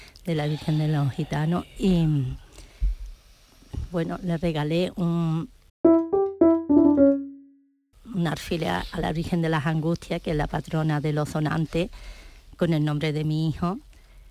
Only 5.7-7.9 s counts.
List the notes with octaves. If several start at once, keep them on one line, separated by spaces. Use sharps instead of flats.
E4
G4
E4
D4
E4
D4
C#4